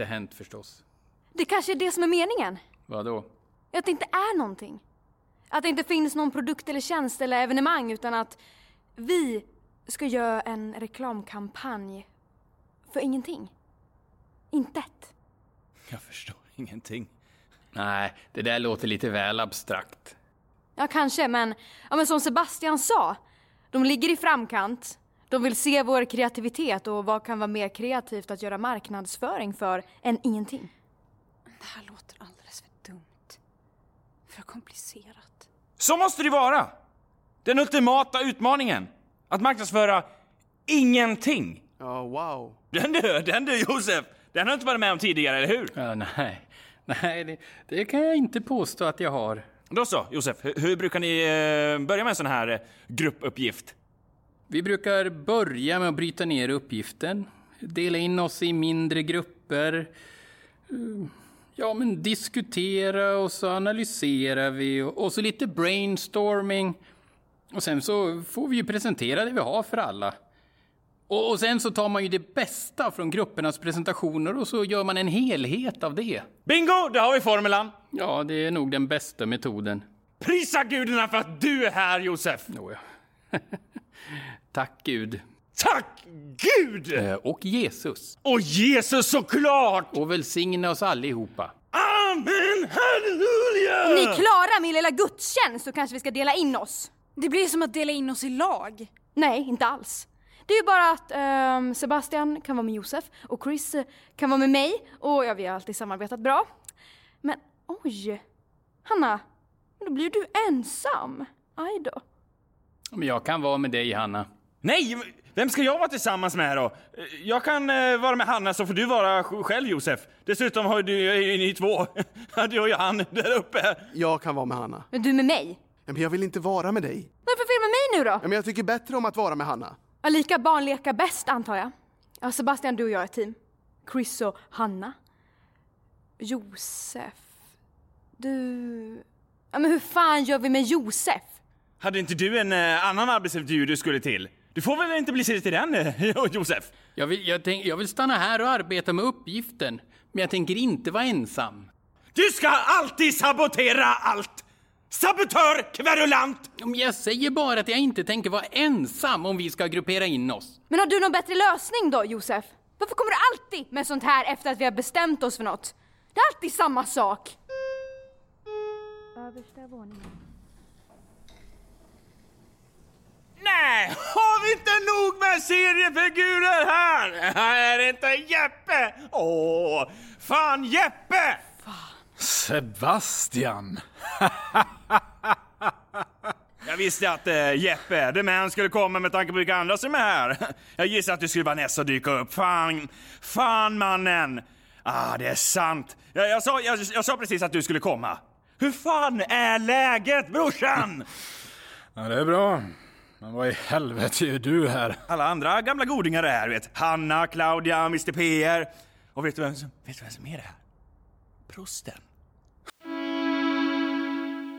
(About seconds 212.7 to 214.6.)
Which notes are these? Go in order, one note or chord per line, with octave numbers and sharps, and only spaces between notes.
C#4 E4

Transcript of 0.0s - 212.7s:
hänt förstås. Det kanske är det som är meningen. Vadå? Att det inte är någonting. Att det inte finns någon produkt eller tjänst eller evenemang utan att vi ska göra en reklamkampanj för ingenting. Intet. Jag förstår ingenting. Nej, det där låter lite väl abstrakt. Ja, kanske, men, ja, men som Sebastian sa. De ligger i framkant. De vill se vår kreativitet och vad kan vara mer kreativt att göra marknadsföring för än ingenting. Det här låter alldeles för dumt. För komplicerat. Så måste det vara! Den ultimata utmaningen. Att marknadsföra ingenting. Ja, wow. Den du, den du Josef! Den har du inte varit med om tidigare, eller hur? Ja, nej, nej det, det kan jag inte påstå att jag har. Då så, Josef. Hur, hur brukar ni eh, börja med en sån här eh, gruppuppgift? Vi brukar börja med att bryta ner uppgiften, dela in oss i mindre grupper, ja men diskutera och så analyserar vi och, och så lite brainstorming. Och sen så får vi ju presentera det vi har för alla. Och, och sen så tar man ju det bästa från gruppernas presentationer och så gör man en helhet av det. Bingo! Där har vi formulan! Ja, det är nog den bästa metoden. Prisa gudarna för att du är här, Josef! Oh, ja. Tack Gud. Tack Gud! Eh, Och Jesus. Och Jesus såklart! Och välsigna oss allihopa. Amen, halleluja! Om ni är klara med er lilla gudstjänst så kanske vi ska dela in oss. Det blir som att dela in oss i lag. Nej, inte alls. Det är ju bara att ehm, Sebastian kan vara med Josef och Chris eh, kan vara med mig och ja, vi har alltid samarbetat bra. Men oj, Hanna, då blir du ensam. Aj då. Men jag kan vara med dig, Hanna. Nej, vem ska jag vara tillsammans med då? Jag kan eh, vara med Hanna så får du vara sj- själv Josef. Dessutom har du, är ni två. Du och jag, han där uppe. Jag kan vara med Hanna. Men du med mig? Ja, Men jag vill inte vara med dig. Varför vill du med mig nu då? Ja, Men jag tycker bättre om att vara med Hanna. Ja, lika barn leka bäst antar jag. Ja, Sebastian, du och jag är ett team. Chris och Hanna. Josef. Du... Ja, men hur fan gör vi med Josef? Hade inte du en eh, annan arbetsintervju du skulle till? Du får väl inte bli sist till den, Josef? Jag vill, jag, tänk, jag vill stanna här och arbeta med uppgiften. Men jag tänker inte vara ensam. Du ska alltid sabotera allt! Sabotör kverulant! Om Jag säger bara att jag inte tänker vara ensam om vi ska gruppera in oss. Men har du någon bättre lösning då, Josef? Varför kommer du alltid med sånt här efter att vi har bestämt oss för något? Det är alltid samma sak. Översta våningen. Nej, har vi inte nog med seriefigurer här? Är inte Jeppe! Åh, fan Jeppe! Sebastian! Jag visste att eh, Jeppe, the man, skulle komma med tanke på vilka andra som är här. Jag gissade att du skulle vara nästa att dyka upp. Fan, fan mannen! Ah, det är sant. Jag, jag, sa, jag, jag sa precis att du skulle komma. Hur fan är läget brorsan? Ja, det är bra. Men vad i helvete gör du här? Alla andra gamla godingar är här, vet. Hanna, Claudia, Mr PR. Och vet du vem som, vet du vem som är det här? Prosten.